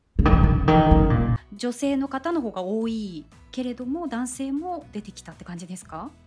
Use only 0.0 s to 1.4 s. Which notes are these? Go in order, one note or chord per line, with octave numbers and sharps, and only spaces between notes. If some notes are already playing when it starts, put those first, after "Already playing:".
C#3
D#3
C#3
C#3
D#3
C#3
A#2